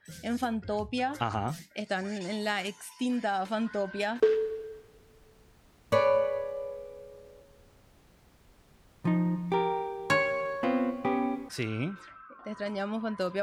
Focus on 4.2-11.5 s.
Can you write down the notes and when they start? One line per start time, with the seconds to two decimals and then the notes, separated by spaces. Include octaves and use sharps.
4.23 A4
5.92 G#4 B4 C#5 D5
9.05 F3 D#4
9.52 G4 A#4
10.10 C#5
10.63 B3 C4 F4
11.05 B3 C#4 G4